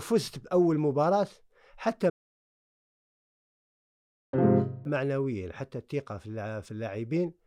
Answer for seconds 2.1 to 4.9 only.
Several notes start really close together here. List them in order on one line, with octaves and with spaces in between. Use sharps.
C3 F3 G#2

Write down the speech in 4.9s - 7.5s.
معنويا حتى الثقة في اللاعبين